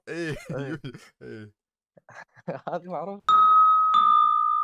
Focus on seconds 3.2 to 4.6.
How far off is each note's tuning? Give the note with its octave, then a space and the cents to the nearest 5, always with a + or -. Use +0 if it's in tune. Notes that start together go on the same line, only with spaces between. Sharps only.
D#6 +35
D#6 -45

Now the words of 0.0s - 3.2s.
إيه إيه. إيه. هذه معروف